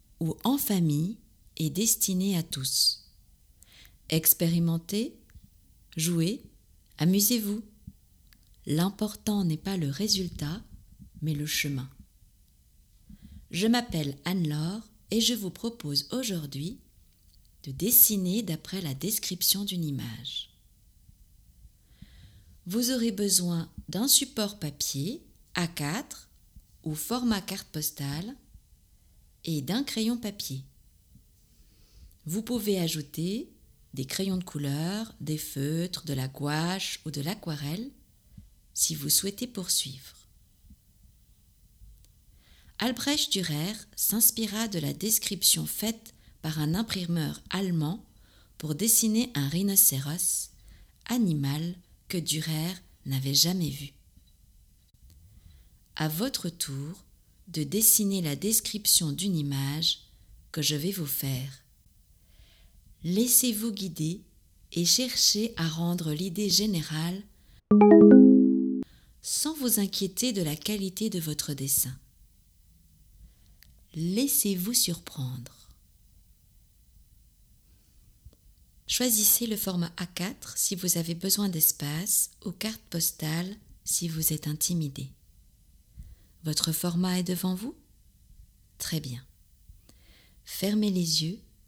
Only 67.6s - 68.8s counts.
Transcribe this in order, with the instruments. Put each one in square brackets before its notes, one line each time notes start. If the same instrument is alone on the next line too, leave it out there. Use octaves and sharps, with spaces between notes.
[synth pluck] G#3
G#4
E4
G#3
C4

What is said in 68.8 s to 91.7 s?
sans vous inquiéter de la qualité de votre dessin. Laissez-vous surprendre. Choisissez le format A4 si vous avez besoin d'espace ou carte postale si vous êtes intimidé. Votre format est devant vous? Très bien. Fermez les yeux